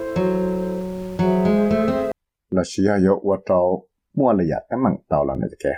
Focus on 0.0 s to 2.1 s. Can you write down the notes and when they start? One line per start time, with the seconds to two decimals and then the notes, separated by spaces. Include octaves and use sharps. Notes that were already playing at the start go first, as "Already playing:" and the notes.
Already playing: E4 A4 C5
0.16 F#3
1.19 F#3 G#4 C5 E5
1.45 G#3
1.71 A3
1.88 C4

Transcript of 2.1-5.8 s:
là sĩ hạ yếu ua trâu mua là giả cái mạng tàu là nó kẻ